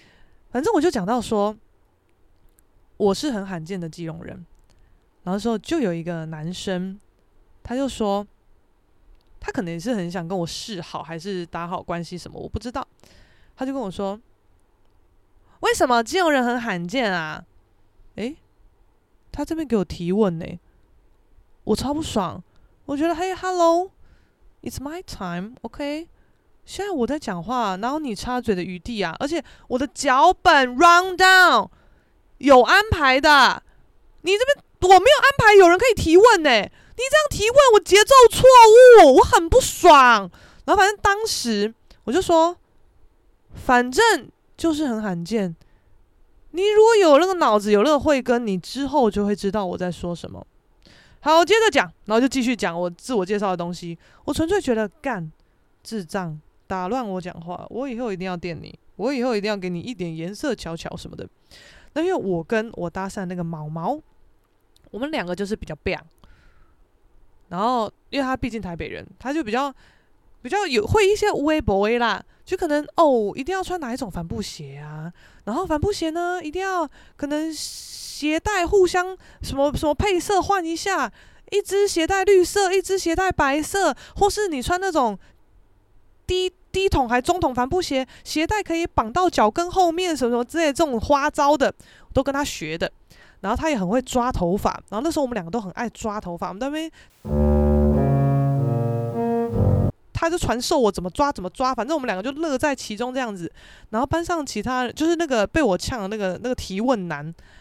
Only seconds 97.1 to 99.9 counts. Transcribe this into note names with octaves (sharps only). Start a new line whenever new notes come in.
D2
C#3
A#2
A#3
F#1 A2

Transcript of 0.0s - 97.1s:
反正我就讲到说我是很罕见的基隆人，然后说就有一个男生。他就说，他可能也是很想跟我示好，还是打好关系什么，我不知道。他就跟我说，为什么金融人很罕见啊？诶，他这边给我提问呢，我超不爽。我觉得，嘿，Hello，It's my time，OK？现在我在讲话，哪有你插嘴的余地啊？而且我的脚本 run down 有安排的，你这边我没有安排，有人可以提问呢。你这样提问，我节奏错误，我很不爽。然后反正当时我就说，反正就是很罕见。你如果有那个脑子，有那个慧根，你之后就会知道我在说什么。好，接着讲，然后就继续讲我自我介绍的东西。我纯粹觉得干智障，打乱我讲话。我以后一定要电你，我以后一定要给你一点颜色瞧瞧什么的。那因为我跟我搭讪那个毛毛，我们两个就是比较棒。然后，因为他毕竟台北人，他就比较比较有会一些微博啦，就可能哦，一定要穿哪一种帆布鞋啊？然后帆布鞋呢，一定要可能鞋带互相什么什么配色换一下，一只鞋带绿色，一只鞋带白色，或是你穿那种低低筒还中筒帆布鞋，鞋带可以绑到脚跟后面，什么什么之类这种花招的，都跟他学的。然后他也很会抓头发，然后那时候我们两个都很爱抓头发，我们那边。